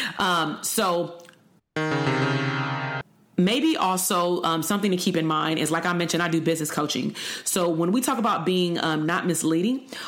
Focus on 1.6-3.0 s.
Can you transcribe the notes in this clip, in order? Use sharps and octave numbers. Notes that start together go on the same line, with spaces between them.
D#3
C#3
C3
C#3